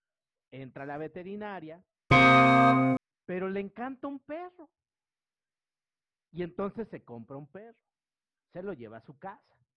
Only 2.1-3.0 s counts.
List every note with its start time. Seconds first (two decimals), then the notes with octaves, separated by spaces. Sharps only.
2.11 C3 A#3 C5 D#6